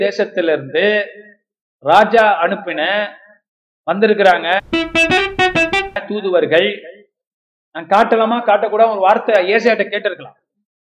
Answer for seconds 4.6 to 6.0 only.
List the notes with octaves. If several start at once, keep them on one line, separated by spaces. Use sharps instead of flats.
E4
E4
F#4
G4
F#4
E4
G4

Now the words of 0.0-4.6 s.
தேசத்திலிருந்து ராஜா அனுப்பின வந்திருக்கிறாங்க